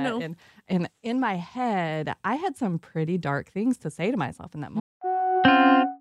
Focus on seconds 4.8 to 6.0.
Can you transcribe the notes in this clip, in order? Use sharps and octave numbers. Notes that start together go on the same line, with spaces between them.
F#4 F#5
C4 C#4 F4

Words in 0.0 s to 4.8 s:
No. And and in my head, I had some pretty dark things to say to myself in that hmm.